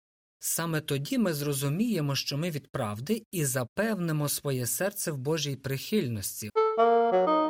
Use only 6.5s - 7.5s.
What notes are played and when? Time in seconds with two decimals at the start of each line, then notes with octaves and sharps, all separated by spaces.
6.57 A4
6.78 A#3
7.12 F#3
7.27 D#4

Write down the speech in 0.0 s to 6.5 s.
Саме тоді ми зрозуміємо, що ми від правди і запевнимо своє серце в Божій прихильності,